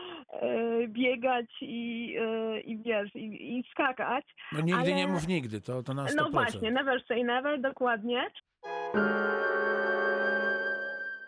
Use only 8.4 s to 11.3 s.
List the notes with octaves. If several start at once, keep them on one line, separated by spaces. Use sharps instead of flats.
F3 G#4 B4 G#5
A#1 G#3 C#4 F#4 G4 A4 F6 G6